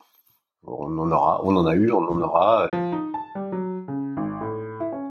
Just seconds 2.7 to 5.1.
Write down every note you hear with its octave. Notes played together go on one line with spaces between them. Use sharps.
F3
D#4
A5
G3
F#3
C#3
G#1
A2
E4
C#4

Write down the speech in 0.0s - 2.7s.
on en aura, on en a eu, on en aura.